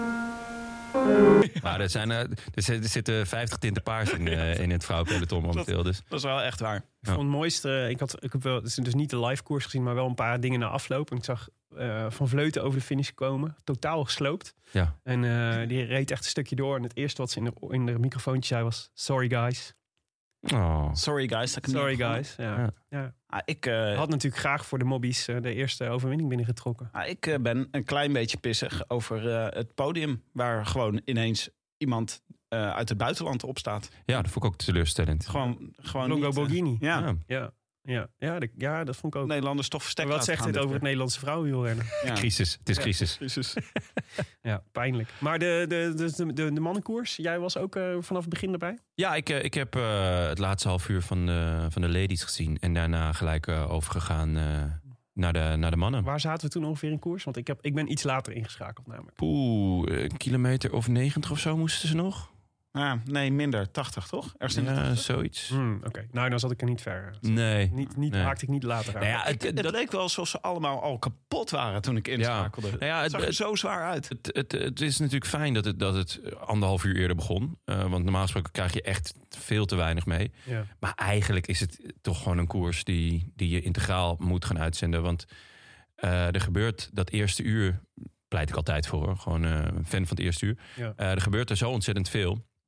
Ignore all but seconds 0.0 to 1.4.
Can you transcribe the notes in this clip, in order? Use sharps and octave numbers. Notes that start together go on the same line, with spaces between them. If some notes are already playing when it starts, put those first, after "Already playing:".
Already playing: A#3
C4
G#3
G3
D#3